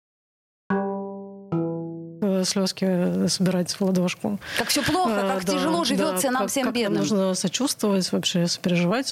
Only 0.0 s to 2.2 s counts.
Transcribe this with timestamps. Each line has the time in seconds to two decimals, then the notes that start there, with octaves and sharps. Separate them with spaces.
0.70 G3
1.52 E3